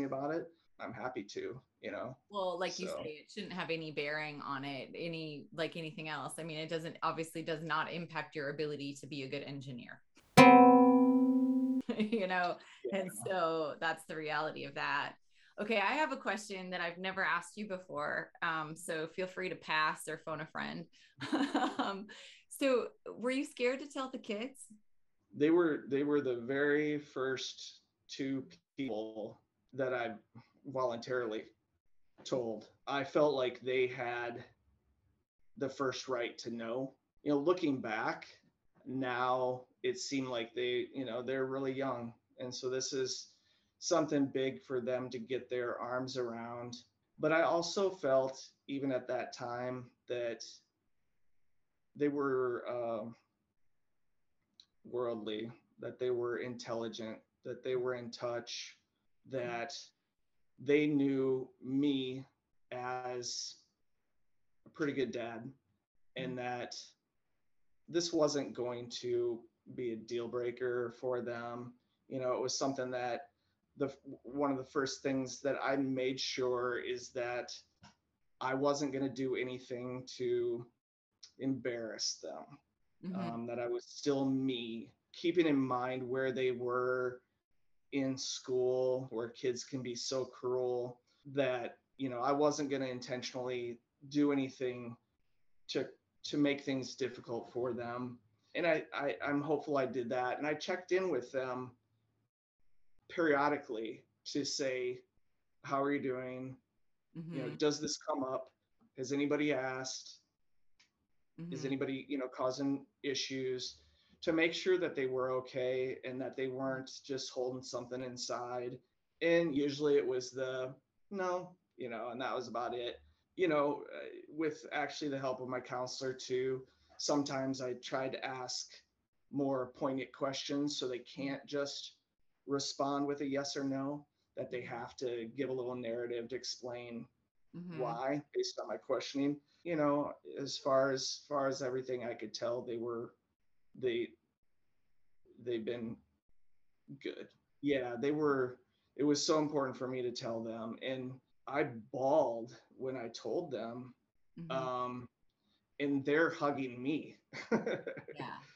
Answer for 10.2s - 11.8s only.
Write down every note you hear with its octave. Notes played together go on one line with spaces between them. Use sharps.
B3 C4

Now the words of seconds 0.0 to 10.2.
about it, I'm happy to, you know. Well, like so. you say, it shouldn't have any bearing on it, any like anything else. I mean, it doesn't obviously does not impact your ability to be a good engineer,